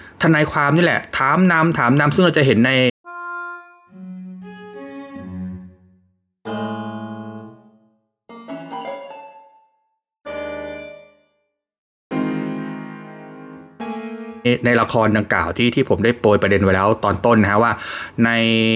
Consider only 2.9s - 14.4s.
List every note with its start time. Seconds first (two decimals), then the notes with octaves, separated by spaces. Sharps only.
3.06 F4
3.89 F#3
4.44 G#4
4.77 C#4
5.19 F#2
6.46 A2 G#3
8.29 A#3
8.48 E3 C#4 F4 E5
8.71 A#3 G5 B5
8.85 C#5 F5
9.10 A5
10.25 D#2 G#3 D4 D5
12.11 D#3 E3 G#3 C4 D#4 F4
13.80 A3 A#3 A#4 G#5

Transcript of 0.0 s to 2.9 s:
ทนายความนี่แหละถามนำถามนำซึ่งเราจะเห็นใน